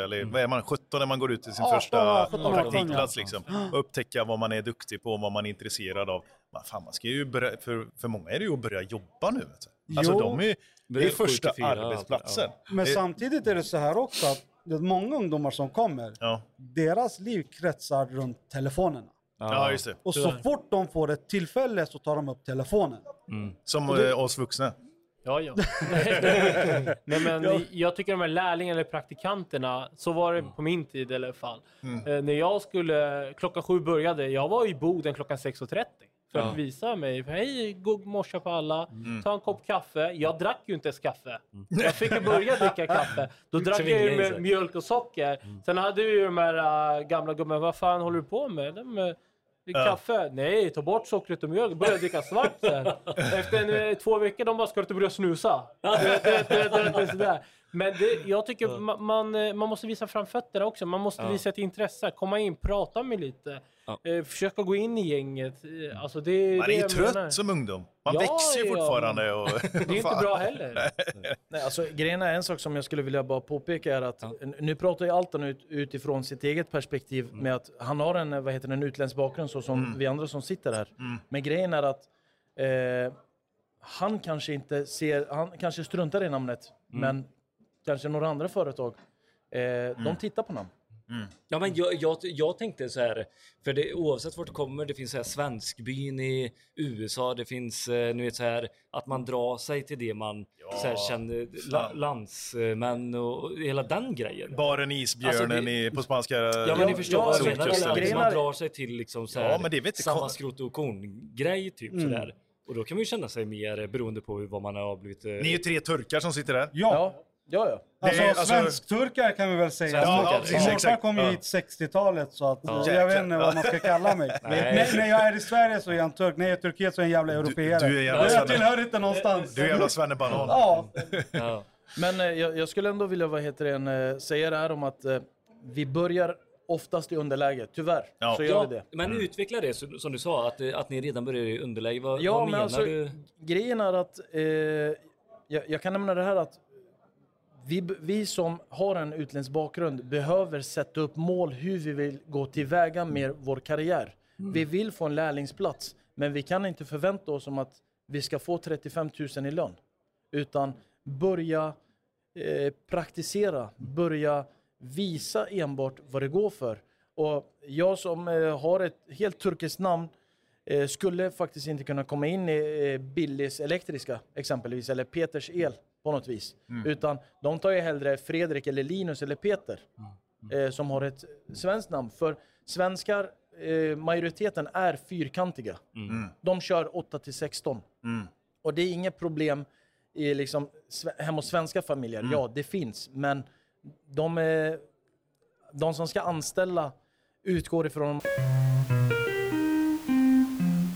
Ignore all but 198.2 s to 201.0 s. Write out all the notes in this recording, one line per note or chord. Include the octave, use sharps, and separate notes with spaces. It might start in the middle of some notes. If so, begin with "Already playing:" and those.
C#5
C3
B2
A#4
G4
D#4
C4
F3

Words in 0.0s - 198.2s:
eller vad är man, 17 när man går ut till sin 18, första 17, 18, praktikplats. ja. Liksom. Och upptäcka vad man är duktig på, vad man är intresserad av. Man, fan, man ska ju börja, för, för många är det ju att börja jobba nu. Vet du. Alltså Jo. de är det är första 74, arbetsplatsen. Men Det- samtidigt är det så här också att det är många ungdomar som kommer, Ja. deras liv kretsar runt telefonerna. Ja, just det. Och så fort de får ett tillfälle så tar de upp telefonen. Som eh, oss vuxna. Ja, ja. Nej, men jag tycker de här lärlingarna eller praktikanterna, så var det på min tid i alla fall. Eh, när jag skulle, klockan sju började, jag var i Boden klockan 6.30. För att visa mig, hej, god morse på alla, ta en kopp kaffe. Jag drack ju inte ens kaffe. Jag fick ju börja dricka kaffe. Då drack jag ju med mjölk och socker. Sen hade vi ju de här äh, gamla gubbarna, vad fan håller du på med? De, äh, Kaffe? Nej, ta bort sockret och mjölk. Börja dricka svart sen. Efter en, eh, två veckor, de bara, ska du inte börja snusa? Men det, jag tycker man, man, eh, man måste visa fram fötterna också. Man måste visa ett intresse. Komma in, prata med lite. Eh, försöka gå in i gänget. Alltså det, Man är ju trött menar. som ungdom. Man Ja, växer ju ja, fortfarande. Och, Det är inte bra heller. Nej, alltså, grejen är en sak som jag skulle vilja bara påpeka är att n- nu pratar ju Altan ut, utifrån sitt eget perspektiv med att han har en, vad heter det, en utländsk bakgrund så som vi andra som sitter här. Men grejen är att eh, han kanske inte ser, han kanske struntar i namnet, men kanske några andra företag, eh, de tittar på namn. Ja, men jag, jag, jag tänkte så här, för det, oavsett vart det kommer, det finns så här svenskbyn i USA, det finns, eh, ni vet så här, att man drar sig till det man så här, känner, la, landsmän och, och hela den grejen. Baren Isbjörnen Alltså, det- i, på spanska Ja men ni förstår vad jag menar. Liksom. Man drar sig till liksom så här, Ja, men det vet jag. samma skrot och korn-grej typ sådär. Och då kan man ju känna sig mer beroende på hur, vad man har blivit... eh, Ni är ju tre turkar som sitter där. Ja, Ja, ja, alltså, alltså- svensk-turkar kan vi väl säga. Ja, Morfar kom ju hit 60-talet så att Ja. jag vet inte vad man ska kalla mig. Nej. när, när jag är i Sverige så är jag en turk, när jag är i Turkiet så är jag en jävla europeare. du är en jävla jag svenne. tillhör inte någonstans. Du är jävla svennebanan. Ja, ja. Men eh, jag, jag skulle ändå vilja vad heter det, en, eh, säga det här om att eh, vi börjar oftast i underläge, tyvärr. Ja. Så gör ja, vi det. men utveckla det som du sa, att, att ni redan börjar i underläge. Vad, Ja, vad men menar alltså, du? grejen är att eh, jag, jag kan nämna det här att vi, vi som har en utländsk bakgrund behöver sätta upp mål hur vi vill gå tillväga med vår karriär. Vi vill få en lärlingsplats, men vi kan inte förvänta oss om att vi ska få 35 000 i lön. Utan börja eh, praktisera, börja visa enbart vad det går för. Och jag som eh, har ett helt turkiskt namn eh, skulle faktiskt inte kunna komma in i eh, Billys elektriska exempelvis, eller Peters el på något vis. Utan de tar ju hellre Fredrik eller Linus eller Peter eh, som har ett svenskt namn. För svenskar, eh, majoriteten är fyrkantiga. De kör 8 till 16. Och det är inget problem i liksom, hemma hos svenska familjer. Ja, det finns. Men de, är, de som ska anställa utgår ifrån